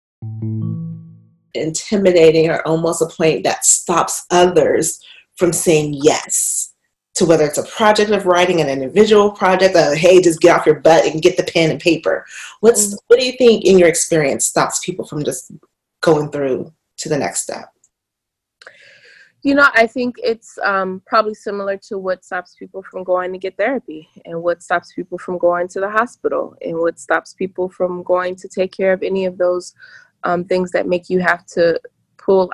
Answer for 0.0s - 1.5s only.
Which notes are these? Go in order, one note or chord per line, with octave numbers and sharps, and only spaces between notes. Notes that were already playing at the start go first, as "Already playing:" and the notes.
A2
A2
E3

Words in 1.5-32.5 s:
intimidating or almost a point that stops others from saying yes to whether it's a project of writing, an individual project, a hey, just get off your butt and get the pen and paper. What's mm-hmm. what do you think in your experience stops people from just going through to the next step? You know, I think it's um, probably similar to what stops people from going to get therapy, and what stops people from going to the hospital, and what stops people from going to take care of any of those um, things that make you have to pull